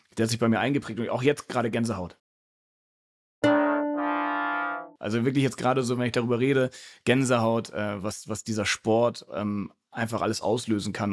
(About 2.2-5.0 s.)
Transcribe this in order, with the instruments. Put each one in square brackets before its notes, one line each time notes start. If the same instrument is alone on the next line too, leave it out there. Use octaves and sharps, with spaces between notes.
[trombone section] A2 D#3 [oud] D4
[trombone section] E3 F3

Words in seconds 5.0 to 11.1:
Also wirklich jetzt gerade so, wenn ich darüber rede, Gänsehaut, äh, was, was dieser Sport ähm, einfach alles auslösen kann.